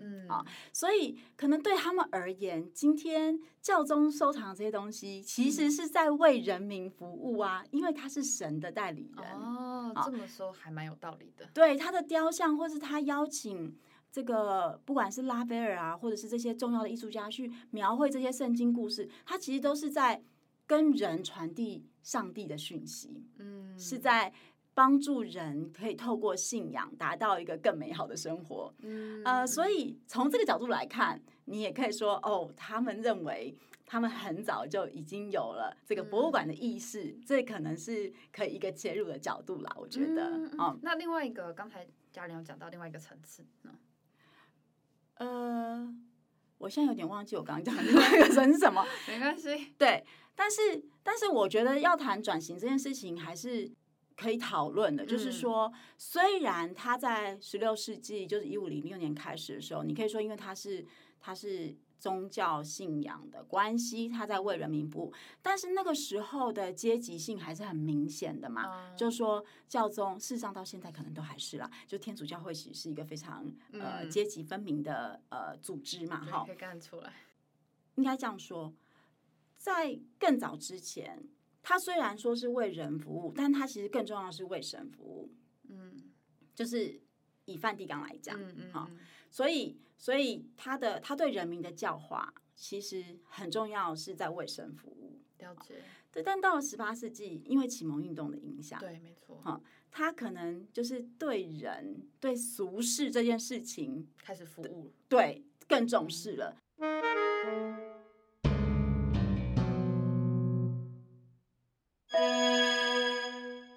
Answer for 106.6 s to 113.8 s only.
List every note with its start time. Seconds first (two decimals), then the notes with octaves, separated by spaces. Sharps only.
106.81 D#4
107.02 A#4
107.15 G#4
107.44 A3
108.44 G1 C#2 D3 G#3
109.13 B1 G2 A#2
109.36 B1
109.56 B2 F3 F#3
112.14 B3 E5 G#6